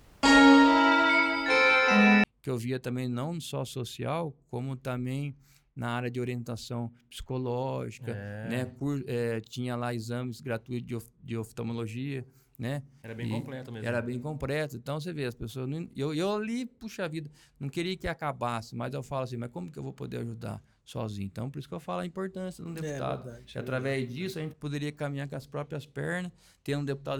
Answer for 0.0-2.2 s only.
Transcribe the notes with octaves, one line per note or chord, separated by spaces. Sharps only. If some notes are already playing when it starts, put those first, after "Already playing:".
C#4 A#4 C#5 D#5 A#5 F6
E4
C#7
A4 C5 G5 A6 D7
G#3 B3 D7 E7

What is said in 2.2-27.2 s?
que eu via também, não só social, como também na área de orientação psicológica, é. né? Por, é, tinha lá exames gratuitos de, of, de oftalmologia, né? Era bem e completo mesmo. Era bem completo. Então você vê, as pessoas. Não, eu, eu ali, puxa vida, não queria que acabasse, mas eu falo assim, mas como que eu vou poder ajudar sozinho? Então, por isso que eu falo a importância de um é deputado. É verdade, através disso a gente poderia caminhar com as próprias pernas, ter um deputado